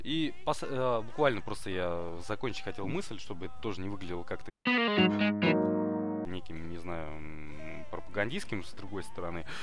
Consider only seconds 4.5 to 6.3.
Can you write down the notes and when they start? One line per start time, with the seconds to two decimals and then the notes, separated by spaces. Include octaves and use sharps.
4.67 B3
4.78 A#3
4.88 G#3
4.97 G#2 F#3
5.21 G#3
5.42 E3 F#3 A#3 D#4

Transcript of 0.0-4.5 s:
И пос- э, буквально просто я закончить хотел мысль, чтобы это тоже не выглядело как-то